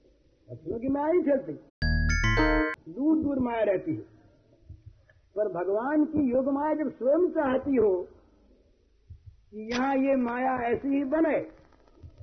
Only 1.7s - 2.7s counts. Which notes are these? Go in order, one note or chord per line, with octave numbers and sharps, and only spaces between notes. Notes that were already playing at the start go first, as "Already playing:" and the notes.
D#1 D#2 G#6
F6 A6 C#7
A2 C6 B6 C#7
D#4 A4 A#4 D#5 F5 G6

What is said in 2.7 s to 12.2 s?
दूर दूर माया रहती है। पर भगवान की योग माया जब स्वयं चाहती हो, कि यहाँ ये माया ऐसी ही बने,